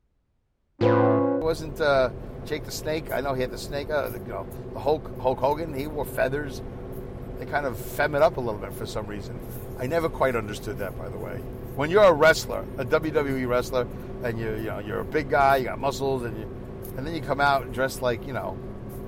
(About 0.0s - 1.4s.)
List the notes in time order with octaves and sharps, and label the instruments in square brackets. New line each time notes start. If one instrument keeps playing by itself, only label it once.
[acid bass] A2 [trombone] C#4 [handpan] F4 B4 C5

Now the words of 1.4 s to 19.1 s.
Wasn't uh, Jake the Snake? I know he had the snake. Uh, you know, the Hulk Hulk Hogan. He wore feathers. They kind of fem it up a little bit for some reason. I never quite understood that, by the way. When you're a wrestler, a WWE wrestler, and you you know you're a big guy, you got muscles, and you and then you come out dressed like you know